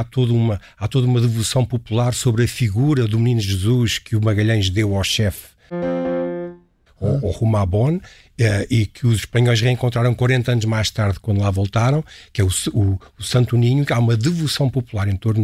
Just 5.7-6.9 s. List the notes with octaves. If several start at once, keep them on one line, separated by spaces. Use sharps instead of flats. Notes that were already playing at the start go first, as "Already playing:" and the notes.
Already playing: F3
C4
F3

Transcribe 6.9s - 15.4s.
o, o Rumabon, eh, e que os espanhóis reencontraram 40 anos mais tarde, quando lá voltaram, que é o, o, o Santo Ninho, que há uma devoção popular em torno